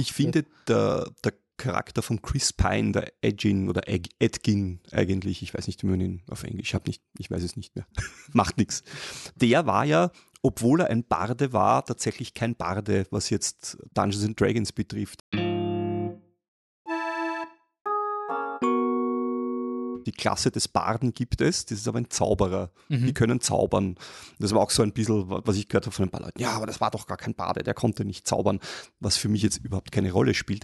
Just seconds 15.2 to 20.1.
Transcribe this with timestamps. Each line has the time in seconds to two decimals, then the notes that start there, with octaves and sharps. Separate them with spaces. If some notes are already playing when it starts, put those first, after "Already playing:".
15.34 G#2 F3
16.86 E4 A5
17.86 G#4
18.28 A#3 C#4 A5
18.62 B3 F#4 A#4 C#6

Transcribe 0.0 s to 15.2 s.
Ich finde, der, der Charakter von Chris Pine, der Edgin oder Edgin eigentlich, ich weiß nicht, wie man ihn auf Englisch, ich habe nicht, ich weiß es nicht mehr, macht nichts. Der war ja, obwohl er ein Barde war, tatsächlich kein Barde, was jetzt Dungeons and Dragons betrifft.